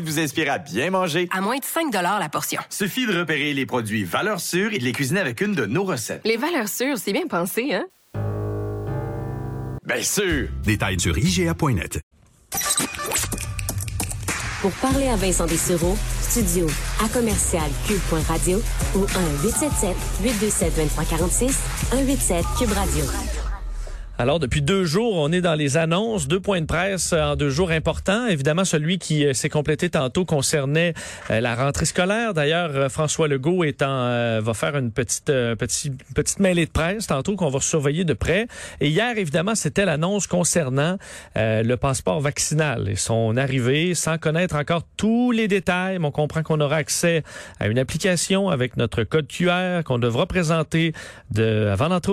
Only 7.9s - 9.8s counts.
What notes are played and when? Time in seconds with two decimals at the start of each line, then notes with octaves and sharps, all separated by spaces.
8.14 G#1
8.87 C2